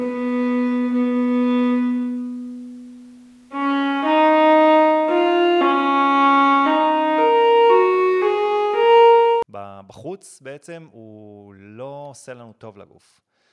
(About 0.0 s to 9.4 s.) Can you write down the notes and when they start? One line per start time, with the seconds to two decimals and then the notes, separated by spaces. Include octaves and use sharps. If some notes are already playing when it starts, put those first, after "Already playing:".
Already playing: B3
0.93 B3
3.53 C#4
4.05 D#4
5.09 F4
5.61 C#4
6.66 D#4
7.18 A#4
7.69 F#4
8.21 G#4
8.73 A#4